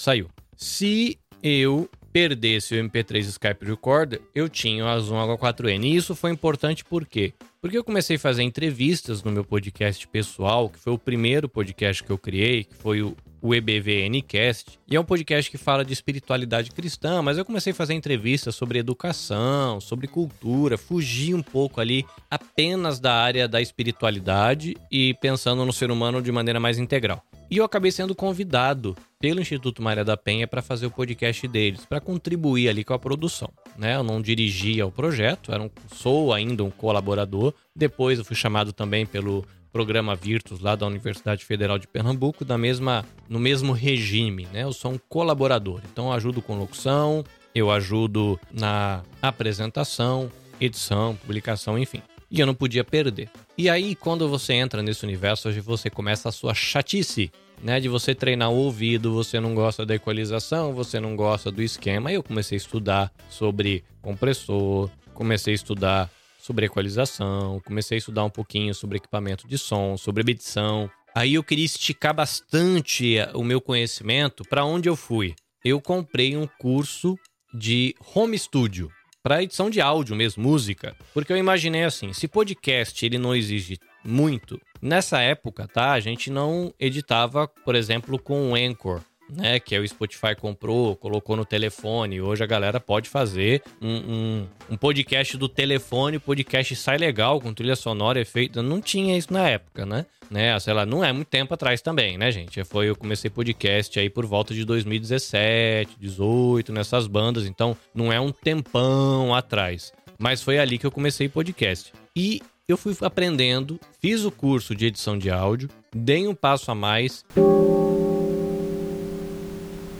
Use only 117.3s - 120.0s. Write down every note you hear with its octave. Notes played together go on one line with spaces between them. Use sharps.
E3 F3 G#3 D4 G4 C#5